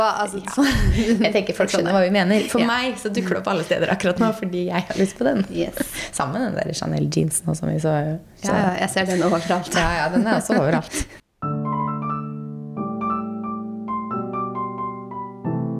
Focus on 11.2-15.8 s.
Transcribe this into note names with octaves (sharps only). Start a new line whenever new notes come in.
D3 A3 E6
C6
B5
C6
E6
D6
E6
A2 G3 D6
D6
E6
D6
C6
B2 G3 E6
D6
C6
C6
B5
C3 E3 A3 A5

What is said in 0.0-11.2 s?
Altså, sånn- Jeg tenker folk skjønner hva vi mener. For Ja. meg så dukker det opp alle steder akkurat nå fordi jeg har lyst på den. Yes. Sammen med den der Chanel-jeansen også, som vi så. så. Ja, ja, jeg ser den overalt. Ja, ja, den er også overalt.